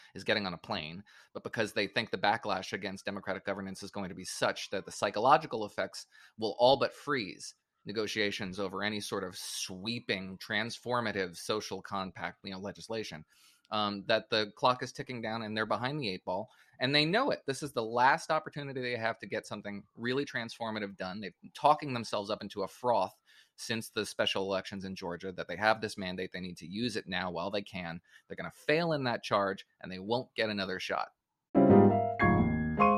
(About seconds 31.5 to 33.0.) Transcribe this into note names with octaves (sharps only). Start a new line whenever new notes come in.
C#3 G3 C4 C#4 E4 F4
G#2 G3 G#3 B3 F4 G4
A#4 E5 F5
F1 G#2 F4 C#6 G#6 C7
D#2
G#3 C5 F5 C6 C#6 D#7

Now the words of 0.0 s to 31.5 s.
is getting on a plane, but because they think the backlash against democratic governance is going to be such that the psychological effects will all but freeze negotiations over any sort of sweeping, transformative social compact, you know, legislation. Um, that the clock is ticking down and they're behind the eight ball, and they know it. This is the last opportunity they have to get something really transformative done. They've been talking themselves up into a froth since the special elections in Georgia that they have this mandate. They need to use it now while they can. They're going to fail in that charge and they won't get another shot.